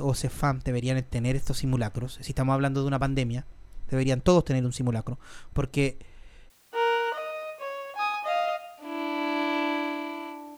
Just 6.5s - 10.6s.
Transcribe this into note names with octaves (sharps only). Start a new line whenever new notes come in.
A#4 F#6
D#5
C#5
G#5 D#6
D#5 F5
D4 E4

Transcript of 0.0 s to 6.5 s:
o CEFAM deberían tener estos simulacros. Si estamos hablando de una pandemia, deberían todos tener un simulacro. Porque